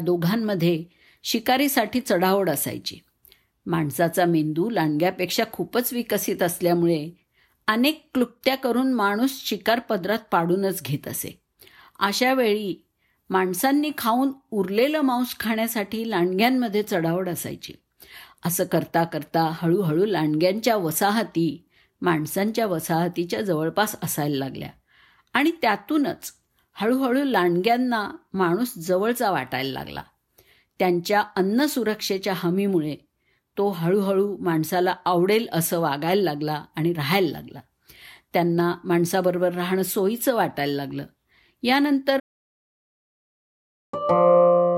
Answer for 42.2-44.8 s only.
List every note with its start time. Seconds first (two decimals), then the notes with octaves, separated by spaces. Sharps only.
43.93 D5
44.09 F3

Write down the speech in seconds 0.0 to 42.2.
दोघांमध्ये शिकारीसाठी चढाओढ असायची. माणसाचा मेंदू लांडग्यापेक्षा खूपच विकसित असल्यामुळे अनेक क्लुप्त्या करून माणूस शिकार पदरात पाडूनच घेत असे. अशा वेळी माणसांनी खाऊन उरलेलं मांस खाण्यासाठी लांडग्यांमध्ये चढावड असायची. असं करता करता हळूहळू लांडग्यांच्या वसाहती माणसांच्या वसाहतीच्या जवळपास असायला लागल्या. आणि त्यातूनच हळूहळू लांडग्यांना माणूस जवळचा वाटायला लागला. त्यांच्या अन्न सुरक्षेच्या हमीमुळे तो हळूहळू माणसाला आवडेल असं वागायला लागला आणि राहायला लागला. त्यांना माणसाबरोबर राहणं सोयीचं वाटायला लागलं. यानंतर